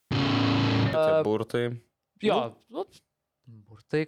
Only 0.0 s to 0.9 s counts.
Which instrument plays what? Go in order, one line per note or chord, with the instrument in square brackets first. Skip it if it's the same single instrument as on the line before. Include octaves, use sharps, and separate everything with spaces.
[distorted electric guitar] A2 C#3